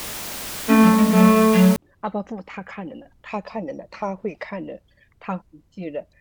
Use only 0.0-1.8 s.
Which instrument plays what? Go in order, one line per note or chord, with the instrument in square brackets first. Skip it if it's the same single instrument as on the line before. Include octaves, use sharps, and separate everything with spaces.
[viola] A3 [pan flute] C#4
[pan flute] F#3
G#3
[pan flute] F#3 [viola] A3
[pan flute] F#3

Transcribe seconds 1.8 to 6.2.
阿巴布他看着呢，他看着呢，他会看着。他记着，